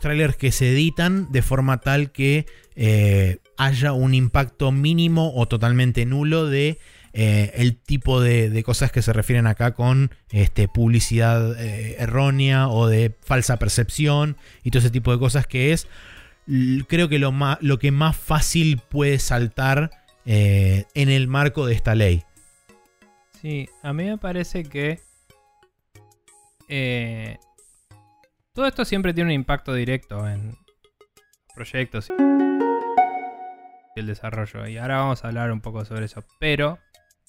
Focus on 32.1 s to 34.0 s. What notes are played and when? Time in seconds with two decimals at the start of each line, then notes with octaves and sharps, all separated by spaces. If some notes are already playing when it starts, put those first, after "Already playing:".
Already playing: F#4
32.19 C#4
32.39 F#4
32.60 A#4
32.81 A#4
32.97 F#5